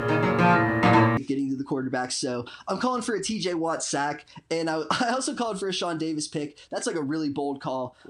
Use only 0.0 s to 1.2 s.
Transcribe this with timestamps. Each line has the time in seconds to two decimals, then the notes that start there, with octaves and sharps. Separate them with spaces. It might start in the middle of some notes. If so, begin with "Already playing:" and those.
Already playing: A#2 C#3
0.08 D#3
0.23 A#2 F#3
0.39 F3
0.53 A2
0.68 A#2
0.83 F#2 A#2
0.93 A2